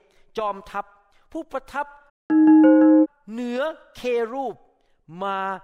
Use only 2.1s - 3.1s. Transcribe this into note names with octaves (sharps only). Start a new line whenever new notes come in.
D#4
D#4
C5
D#4